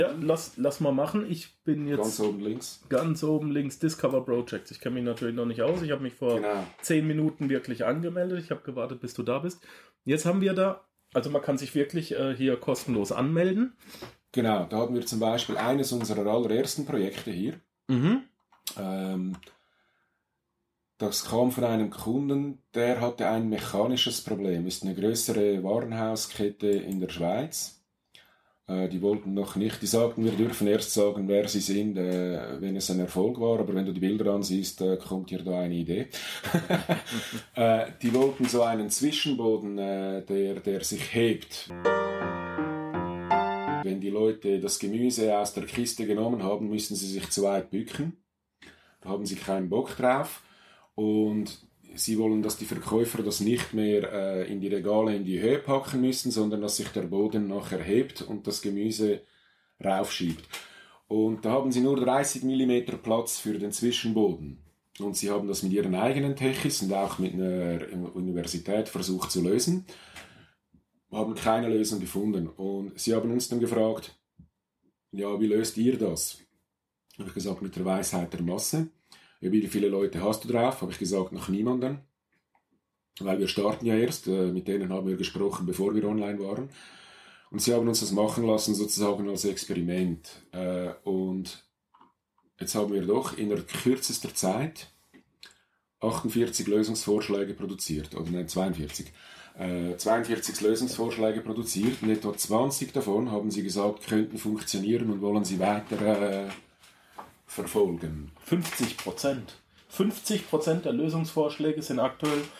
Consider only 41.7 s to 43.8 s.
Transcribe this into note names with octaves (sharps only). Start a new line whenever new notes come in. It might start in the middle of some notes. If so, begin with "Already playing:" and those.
Already playing: F2
G3 A#4 D5
F2
D#3
F2
G3 F5 A5
D3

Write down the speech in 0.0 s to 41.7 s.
Ja, lass, lass mal machen. Ich bin jetzt Ganz ganz, oben links. oben links Discover Projects. Ich kenne mich natürlich noch nicht aus. Ich habe mich vor Genau. zehn Minuten wirklich angemeldet. Ich habe gewartet, bis du da bist. Jetzt haben wir da, also man kann sich wirklich äh, hier kostenlos anmelden. Genau, da haben wir zum Beispiel eines unserer allerersten Projekte hier. Mhm. Ähm, das kam von einem Kunden, der hatte ein mechanisches Problem. Ist eine größere Warenhauskette in der Schweiz. Äh, die wollten noch nicht, die sagten, wir dürfen erst sagen, wer sie sind, äh, wenn es ein Erfolg war. Aber wenn du die Bilder ansiehst, äh, kommt dir da eine Idee. die wollten so einen Zwischenboden, der, der sich hebt.